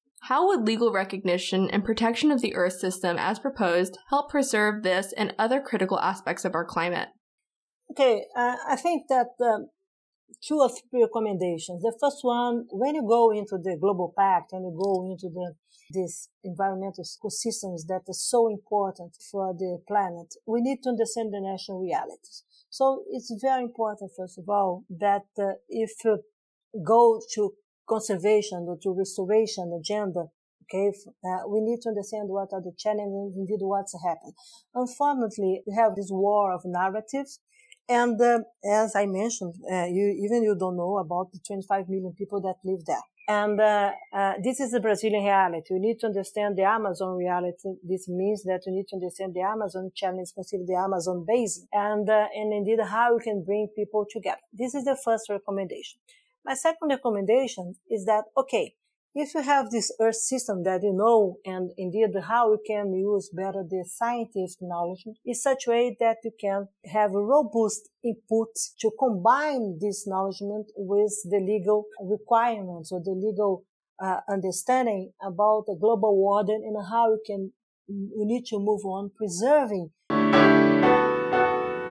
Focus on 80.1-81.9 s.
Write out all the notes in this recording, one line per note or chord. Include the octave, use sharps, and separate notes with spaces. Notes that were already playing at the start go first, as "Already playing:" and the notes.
Already playing: D3 A3 E4 G4 C#5
D3 A3 E4 G4 C#5
B3 F#4 A4
B3 F#4 A4